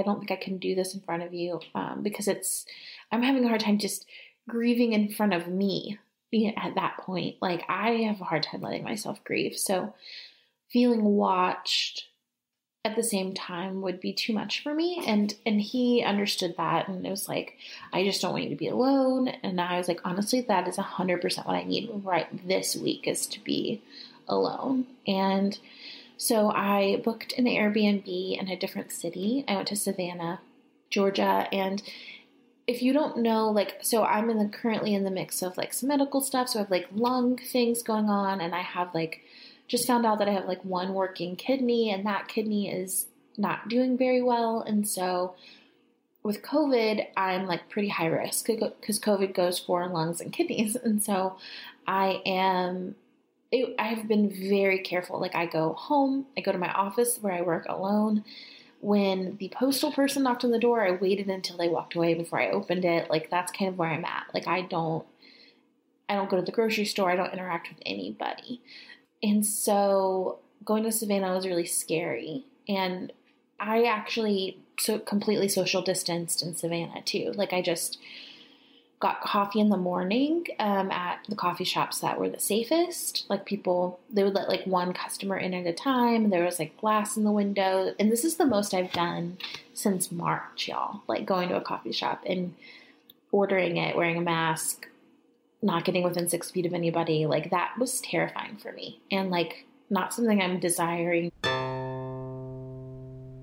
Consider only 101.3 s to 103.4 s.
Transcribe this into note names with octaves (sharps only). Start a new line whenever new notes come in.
C3 A5